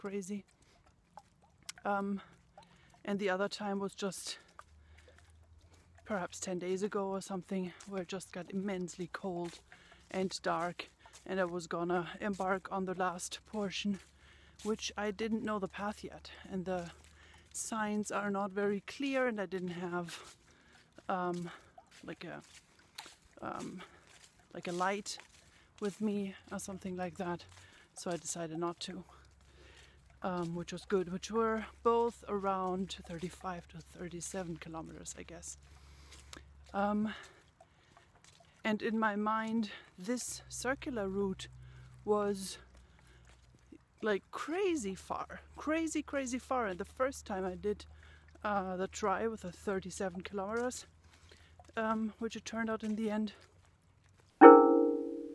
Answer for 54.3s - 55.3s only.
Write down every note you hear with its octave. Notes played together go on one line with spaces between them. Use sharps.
C#4 D4 E4 G#4 A#4 C5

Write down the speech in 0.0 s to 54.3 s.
crazy. Um, and the other time was just perhaps 10 days ago or something, where it just got immensely cold and dark, and I was gonna embark on the last portion, which I didn't know the path yet, and the signs are not very clear, and I didn't have um, like a um, like a light with me or something like that, so I decided not to. Um, which was good, which were both around 35 to 37 kilometers, I guess. Um, and in my mind, this circular route was like crazy far, crazy, crazy far. And the first time I did uh, the try with the 37 kilometers, um, which it turned out in the end,